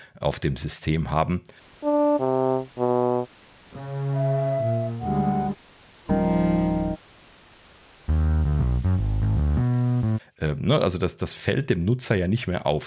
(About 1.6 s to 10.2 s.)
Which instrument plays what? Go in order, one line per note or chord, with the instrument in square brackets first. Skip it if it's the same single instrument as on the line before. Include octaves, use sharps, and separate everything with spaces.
[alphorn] D4
C3
B2
[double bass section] C#3
[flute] E5
[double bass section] A#2
[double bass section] D2 G3 G#3 [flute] F#5
[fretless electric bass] D1 G3 C#4 [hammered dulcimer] D#3 [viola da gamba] F3
[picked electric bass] D#2
D2
B1
F#2
G#1
G#1
D2
B2
A2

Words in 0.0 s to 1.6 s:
auf dem System haben.